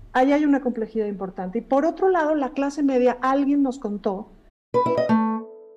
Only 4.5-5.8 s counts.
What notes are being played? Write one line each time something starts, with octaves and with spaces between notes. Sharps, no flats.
B4
E4
D#5
A3